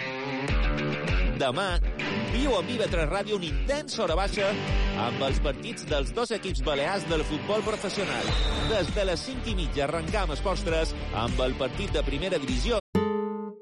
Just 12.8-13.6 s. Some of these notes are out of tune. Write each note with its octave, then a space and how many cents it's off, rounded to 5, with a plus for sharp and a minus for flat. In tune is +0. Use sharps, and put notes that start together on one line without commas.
G#3 +0 A4 +0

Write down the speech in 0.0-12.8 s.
Demà viu amb IB3 Ràdio un intens hora baixa amb els partits dels dos equips balears del futbol professional. Des de les 5 i mitja arrencam els postres amb el partit de primera divisió